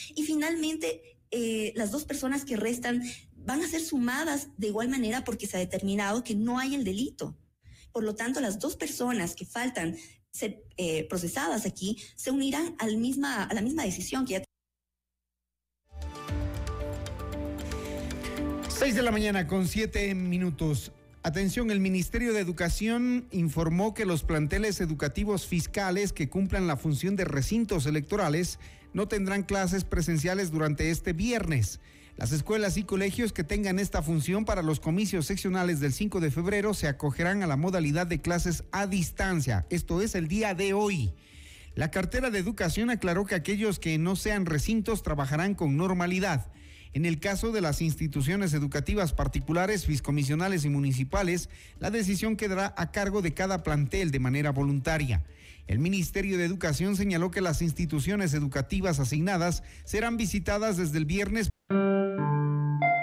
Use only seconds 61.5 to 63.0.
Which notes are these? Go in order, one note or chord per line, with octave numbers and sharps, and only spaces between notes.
G3
D3
F5